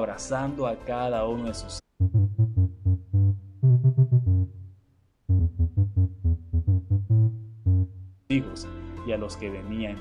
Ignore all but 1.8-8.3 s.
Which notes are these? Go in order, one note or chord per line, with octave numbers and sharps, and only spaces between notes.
F#2
A2
G2
A2
F#2
F#2
G2
C3
B2
C3
C3
B2
F#2
F#2
E2
E2
G2
F#2
E2
E2
G2
F#2
G2
A2
F#2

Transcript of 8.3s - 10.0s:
hijos y a los que venían